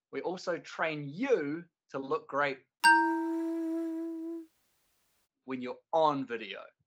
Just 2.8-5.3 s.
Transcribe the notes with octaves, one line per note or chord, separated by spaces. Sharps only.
E4 A#5 G6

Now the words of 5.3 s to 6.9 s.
when you're on video.